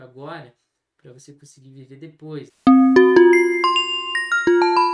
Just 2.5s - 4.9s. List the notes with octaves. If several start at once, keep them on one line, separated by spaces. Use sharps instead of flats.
C4
F#4
F4
C7
C6
F7
A#6
F6
F4
A5
B5